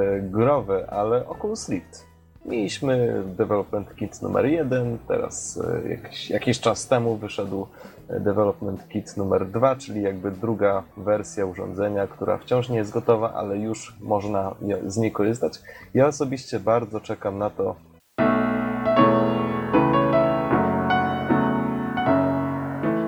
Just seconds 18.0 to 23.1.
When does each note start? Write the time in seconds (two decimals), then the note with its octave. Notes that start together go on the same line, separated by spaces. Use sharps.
18.18 B1 B2 A3 E5
18.86 E5
18.96 E1 E2 E3 A3 C#5
19.73 C#2 C#3 E3 A3 B4
19.93 C#5
20.13 E5
20.51 F#1 F#2 F#3 A3
20.90 F#5
21.29 E2 C#3 F#3 A3
21.97 F#5
22.06 F#1 F#2 C#3 E5
22.83 E3 A3